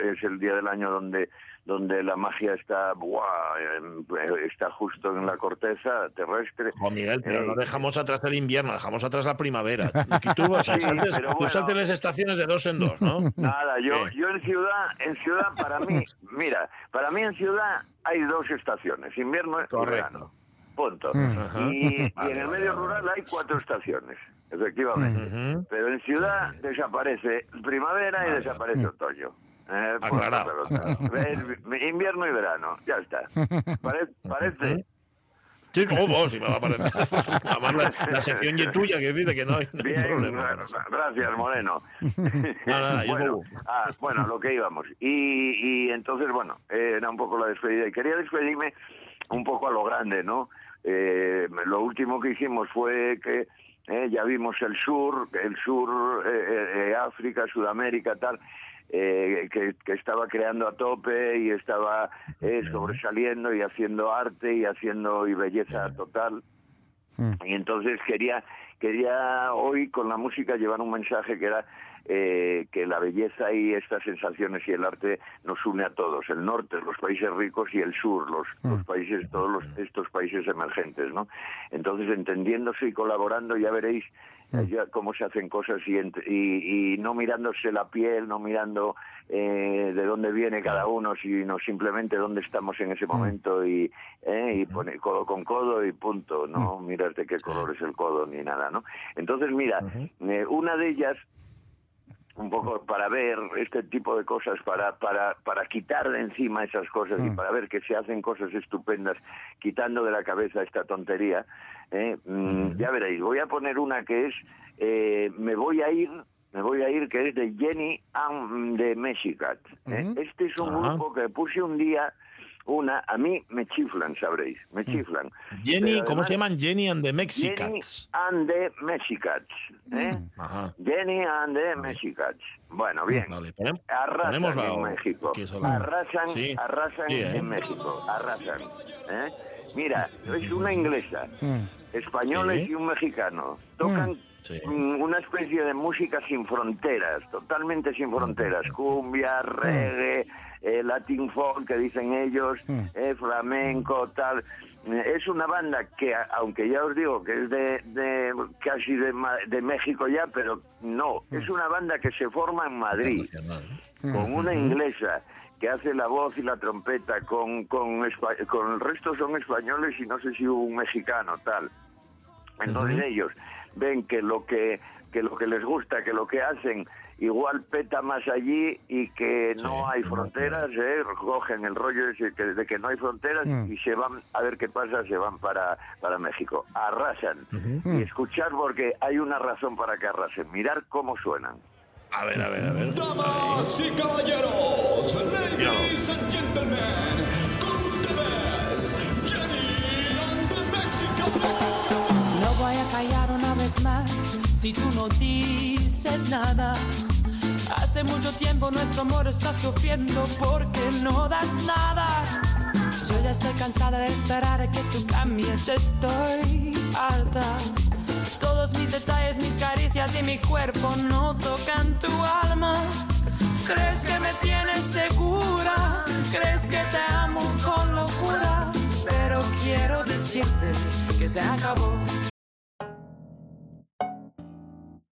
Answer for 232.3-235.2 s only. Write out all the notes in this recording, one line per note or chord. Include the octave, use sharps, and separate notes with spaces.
E1 D#2 G#3
E1 G#3 C#4 F#5
A1 E2 D4